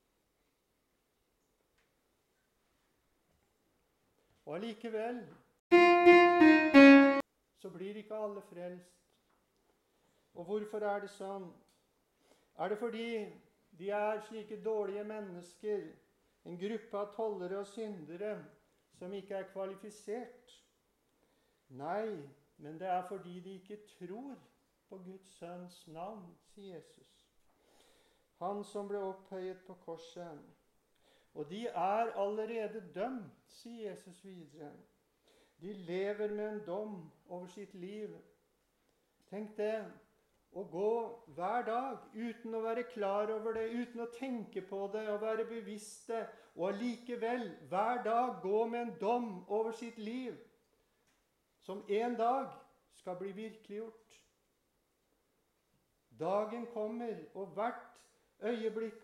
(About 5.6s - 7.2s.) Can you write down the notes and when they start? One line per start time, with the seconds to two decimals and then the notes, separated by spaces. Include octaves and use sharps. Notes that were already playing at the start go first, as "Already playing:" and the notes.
5.72 F4
6.06 F4
6.41 D#4
6.74 C#4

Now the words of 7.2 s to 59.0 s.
så blir ikke alle frelst. Og hvorfor er det sånn? Er det fordi de er slike dårlige mennesker, en gruppe av tollere og syndere som ikke er kvalifisert. Nei, men det er fordi de ikke tror på Guds sønns navn, sier Jesus. Han som ble opphøyet på korset. Og de er allerede dømt, sier Jesus videre. De lever med en dom over sitt liv. Tenk det. Å gå hver dag uten å være klar over det, uten å tenke på det og være bevisste, og allikevel hver dag gå med en dom over sitt liv som en dag skal bli virkeliggjort. Dagen kommer, og hvert øyeblikk